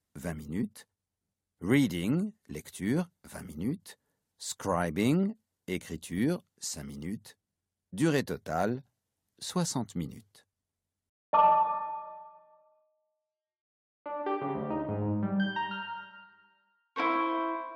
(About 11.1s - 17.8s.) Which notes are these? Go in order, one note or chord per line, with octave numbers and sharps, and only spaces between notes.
D#5 A5 D6
D4
G4
C#3
D2
D#4
G#2
G3
G6
A#5
F6
E4 A4 C5 C#6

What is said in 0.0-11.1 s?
20 minutes. Reading, lecture, 20 minutes. Scribing, écriture, 5 minutes. Durée totale, 60 minutes.